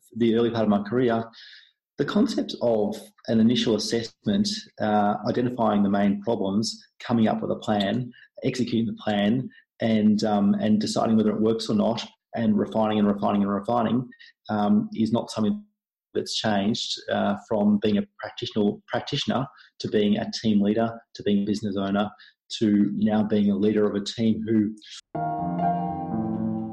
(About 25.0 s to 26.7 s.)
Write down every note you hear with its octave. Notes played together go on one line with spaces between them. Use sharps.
D#3 F5
F2
F5
D#3 G5
F2
A2
A2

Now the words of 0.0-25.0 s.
the early part of my career, the concept of an initial assessment, uh, identifying the main problems, coming up with a plan, executing the plan, and um, and deciding whether it works or not, and refining and refining and refining um, is not something that's changed uh, from being a practitioner practitioner to being a team leader to being a business owner to now being a leader of a team who